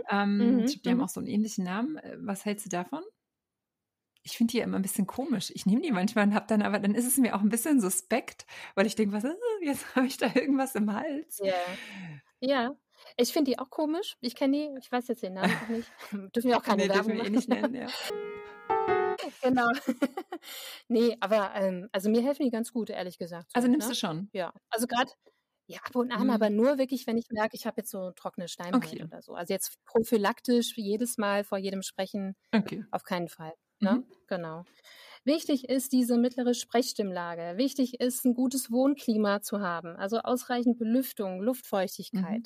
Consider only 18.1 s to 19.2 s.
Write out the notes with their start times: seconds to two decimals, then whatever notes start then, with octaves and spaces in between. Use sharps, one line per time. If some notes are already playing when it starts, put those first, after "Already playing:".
Already playing: G#4 A#4
18.70 G4 A4
18.88 F#4 G#4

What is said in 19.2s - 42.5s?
genau. nee, aber ähm, also mir helfen die ganz gut, ehrlich gesagt. So, also nimmst ne? du schon? Ja. Also gerade ja, ab und an, mhm. aber nur wirklich, wenn ich merke, ich habe jetzt so trockene Steinhaut okay. oder so. Also jetzt prophylaktisch jedes Mal vor jedem Sprechen okay. auf keinen Fall. Ne? Mhm. Genau. Wichtig ist diese mittlere Sprechstimmlage. Wichtig ist, ein gutes Wohnklima zu haben, also ausreichend Belüftung, Luftfeuchtigkeit.